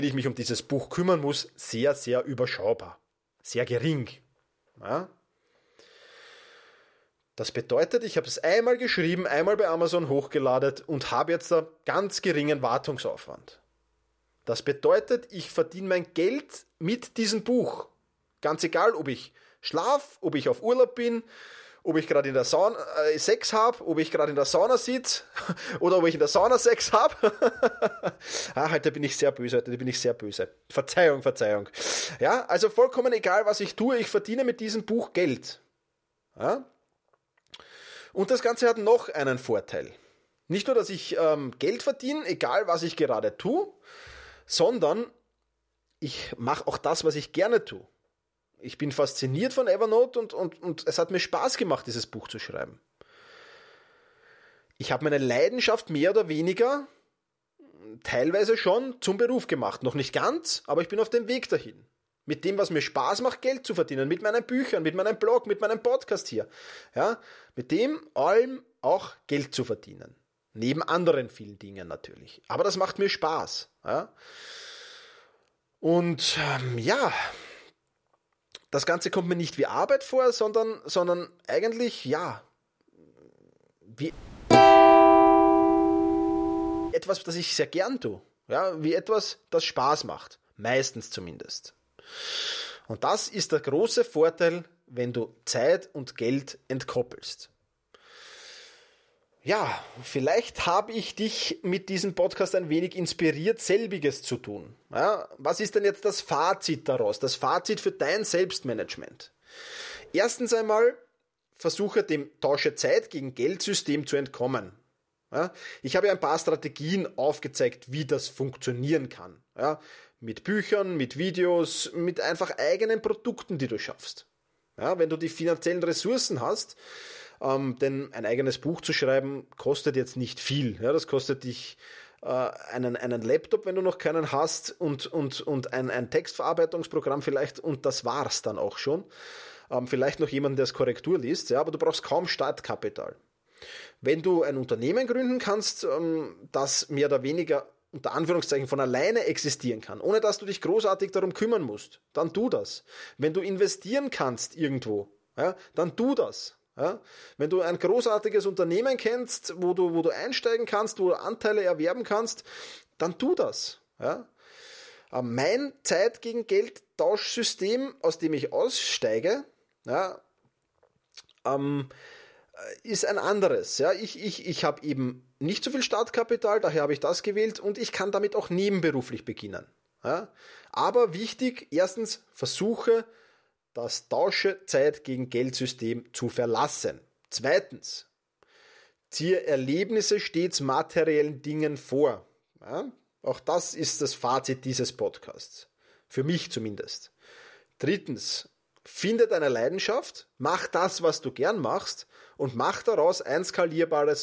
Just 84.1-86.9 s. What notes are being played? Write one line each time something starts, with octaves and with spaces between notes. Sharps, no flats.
E4 G4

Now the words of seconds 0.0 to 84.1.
ich mich um dieses Buch kümmern muss, sehr, sehr überschaubar. Sehr gering. Ja? Das bedeutet, ich habe es einmal geschrieben, einmal bei Amazon hochgeladen und habe jetzt da ganz geringen Wartungsaufwand. Das bedeutet, ich verdiene mein Geld mit diesem Buch. Ganz egal, ob ich schlaf, ob ich auf Urlaub bin, ob ich gerade in der Sauna äh, Sex habe, ob ich gerade in der Sauna sitze oder ob ich in der Sauna Sex habe. ah, heute bin ich sehr böse, heute bin ich sehr böse. Verzeihung, Verzeihung. Ja, also vollkommen egal, was ich tue, ich verdiene mit diesem Buch Geld. Ja? Und das Ganze hat noch einen Vorteil. Nicht nur, dass ich ähm, Geld verdiene, egal was ich gerade tue, sondern ich mache auch das, was ich gerne tue. Ich bin fasziniert von Evernote und, und, und es hat mir Spaß gemacht, dieses Buch zu schreiben. Ich habe meine Leidenschaft mehr oder weniger teilweise schon zum Beruf gemacht. Noch nicht ganz, aber ich bin auf dem Weg dahin. Mit dem, was mir Spaß macht, Geld zu verdienen. Mit meinen Büchern, mit meinem Blog, mit meinem Podcast hier. Ja, mit dem allem auch Geld zu verdienen. Neben anderen vielen Dingen natürlich. Aber das macht mir Spaß. Ja? Und ähm, ja, das Ganze kommt mir nicht wie Arbeit vor, sondern, sondern eigentlich, ja, wie